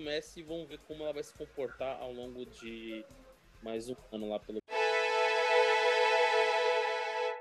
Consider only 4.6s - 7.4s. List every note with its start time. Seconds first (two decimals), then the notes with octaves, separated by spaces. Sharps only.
4.73 A4 B4 E5 G#5